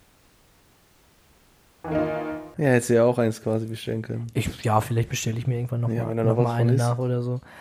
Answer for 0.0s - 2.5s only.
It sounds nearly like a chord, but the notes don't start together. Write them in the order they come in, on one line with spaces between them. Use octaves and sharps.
E3 D#3 A#3 D#4 F4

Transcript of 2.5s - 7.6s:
Ja, hättest du ja auch eins quasi bestellen können. Ich, ja, vielleicht bestelle ich mir irgendwann noch Ja, mal, noch noch mal eine ist. nach oder so.